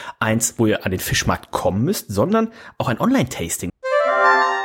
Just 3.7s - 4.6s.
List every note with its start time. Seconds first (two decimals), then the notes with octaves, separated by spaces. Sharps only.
3.84 C5
3.91 D5
4.00 E5
4.06 C4 G4 F5
4.24 A5
4.41 A#5